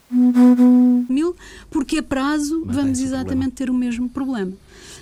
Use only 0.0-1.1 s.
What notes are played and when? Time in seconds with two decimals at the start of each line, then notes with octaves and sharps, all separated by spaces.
0.12 B3
0.34 B3
0.57 B3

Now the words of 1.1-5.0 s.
mil, porque a prazo Mas vamos exatamente ter o mesmo problema.